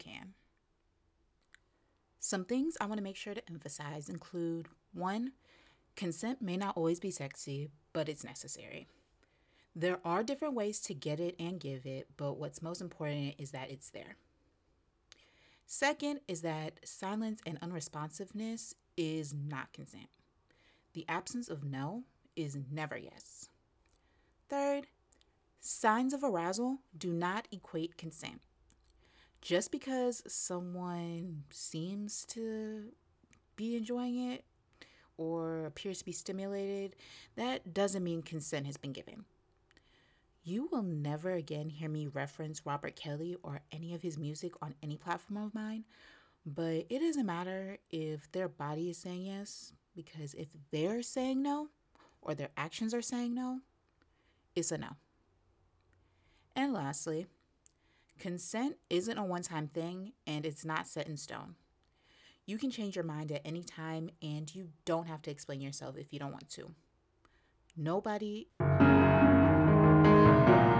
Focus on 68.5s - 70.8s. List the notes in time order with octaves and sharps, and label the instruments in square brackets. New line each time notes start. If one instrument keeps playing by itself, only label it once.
[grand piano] F#1
F#2 C#3
F#1
F#2 C#3
D#2
D#3 G#3
D#2
D#3 G#3
C2
A#2 F#3